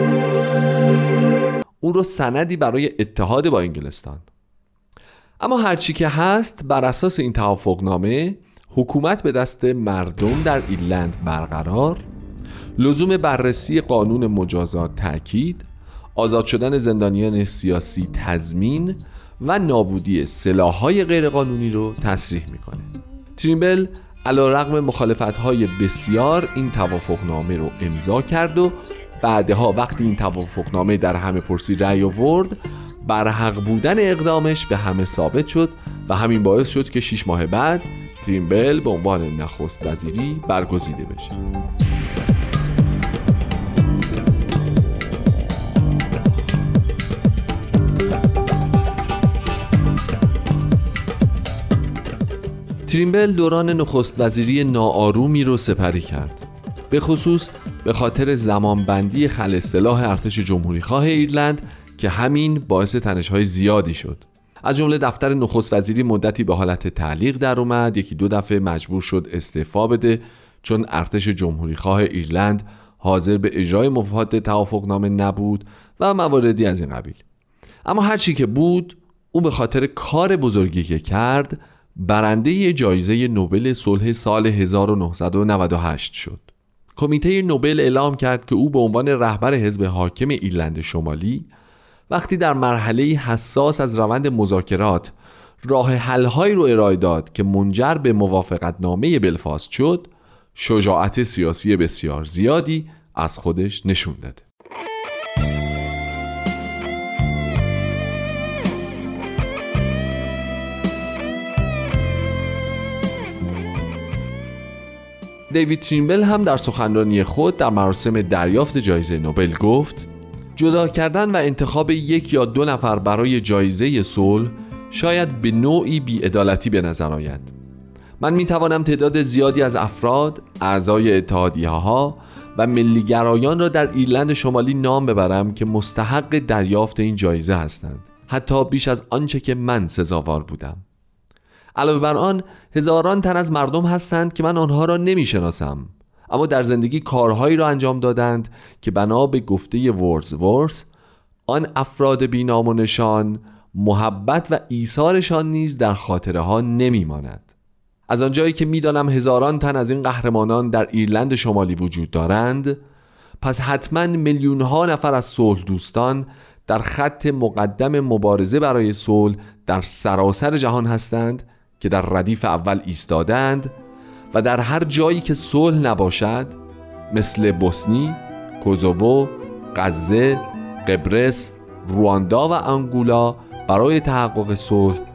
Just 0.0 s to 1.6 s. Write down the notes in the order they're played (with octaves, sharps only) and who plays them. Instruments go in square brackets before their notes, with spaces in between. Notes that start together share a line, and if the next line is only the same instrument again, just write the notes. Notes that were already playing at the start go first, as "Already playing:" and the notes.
Already playing: [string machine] D3 A#3 G4 C5